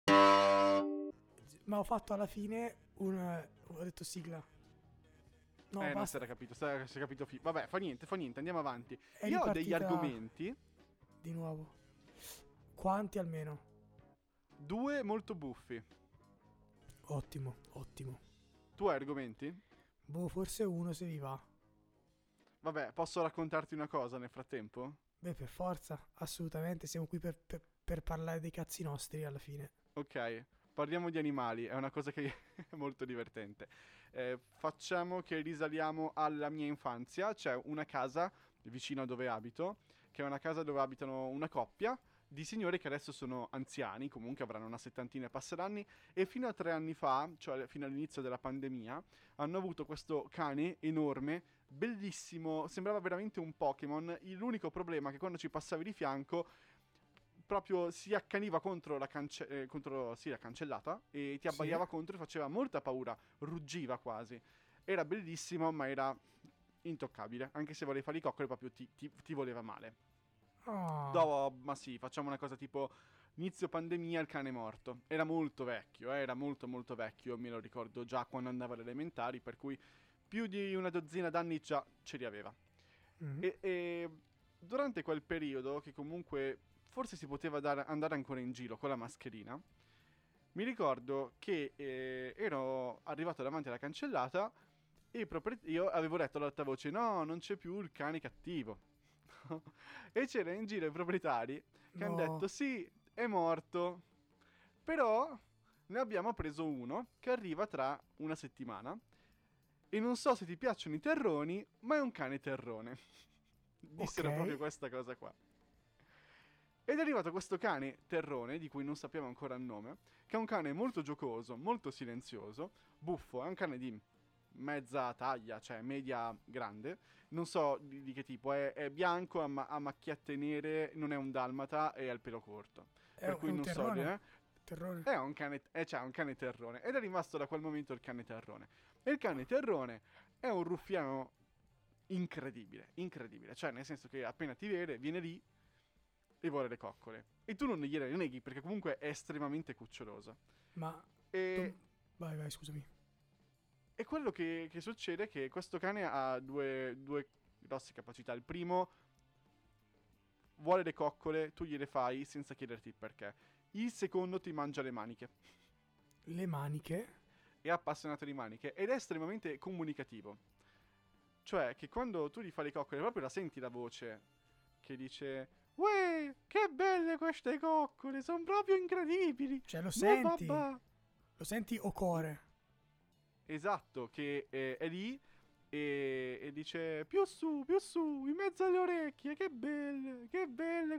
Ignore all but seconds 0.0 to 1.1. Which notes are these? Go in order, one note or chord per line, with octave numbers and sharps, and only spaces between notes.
G2